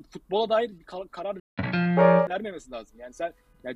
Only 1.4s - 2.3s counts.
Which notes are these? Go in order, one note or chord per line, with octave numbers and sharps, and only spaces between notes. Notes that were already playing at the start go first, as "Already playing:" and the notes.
B1 F#2
F3
G#4 A#4 C#5 D5